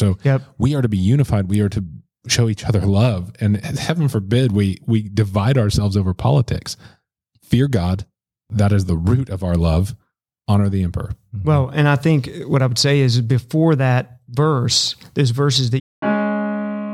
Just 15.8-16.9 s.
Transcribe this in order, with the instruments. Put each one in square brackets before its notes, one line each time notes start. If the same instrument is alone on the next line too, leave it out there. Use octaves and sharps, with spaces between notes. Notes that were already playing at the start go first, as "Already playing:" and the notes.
[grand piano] G#3 C#4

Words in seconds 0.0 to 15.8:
So Yep. we are to be unified. We are to show each other love. And heaven forbid we we divide ourselves over politics. Fear God. That is the root of our love. Honor the emperor. Mm-hmm. Well, and I think what I would say is before that verse, those verses that